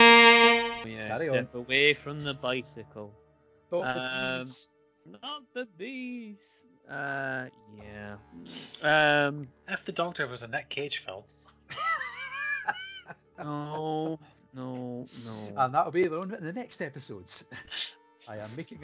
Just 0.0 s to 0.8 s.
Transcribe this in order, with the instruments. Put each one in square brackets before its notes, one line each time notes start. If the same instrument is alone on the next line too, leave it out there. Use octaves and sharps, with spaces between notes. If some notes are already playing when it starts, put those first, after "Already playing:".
Already playing: [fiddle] A#3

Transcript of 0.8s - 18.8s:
yeah, Carry step away from the bicycle. Not the Um, bees. Not the bees. Uh, yeah. Um, If the Doctor was a Nick Cage film, no, no, no. And that'll be on in the next episodes. I am making